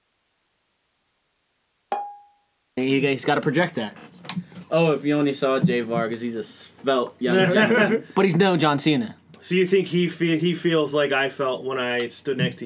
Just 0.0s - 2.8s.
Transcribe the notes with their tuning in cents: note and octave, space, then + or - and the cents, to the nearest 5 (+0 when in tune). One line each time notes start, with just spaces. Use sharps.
G#5 -25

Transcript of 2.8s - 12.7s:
he, he's got to project that. Oh, if you only saw Jay Vargas, he's a svelte young gentleman. But he's no John Cena. So you think he fe- he feels like I felt when I stood next to